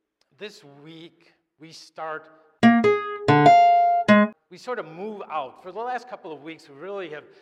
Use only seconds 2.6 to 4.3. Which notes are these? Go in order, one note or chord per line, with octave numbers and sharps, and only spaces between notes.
A#3
G#4
D3
F5
G#3